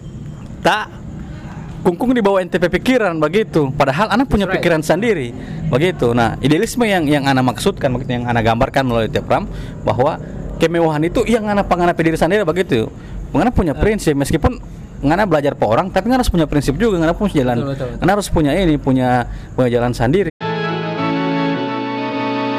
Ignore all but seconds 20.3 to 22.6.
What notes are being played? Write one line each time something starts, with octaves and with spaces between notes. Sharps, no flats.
A2 E3 G#3 A4
G#4
E4
F#4
D#4
C#3 E3 A3 C#4 E4
F#4
G#4
B2 A3 C#4 F#4
E4
D#4
B2 A3 C#4